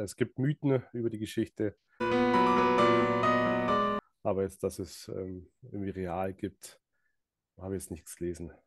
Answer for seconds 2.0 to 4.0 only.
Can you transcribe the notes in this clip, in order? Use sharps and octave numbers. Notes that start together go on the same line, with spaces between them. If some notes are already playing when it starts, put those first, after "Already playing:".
Already playing: A#2 B4 B5
B3
F#3 B5
D6
F#3 B4 B5
A#2 D5 D6
A#2
B3 D#5 D#6
F#3
G#3 D5 D6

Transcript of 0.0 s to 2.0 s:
Es gibt Mythen über die Geschichte,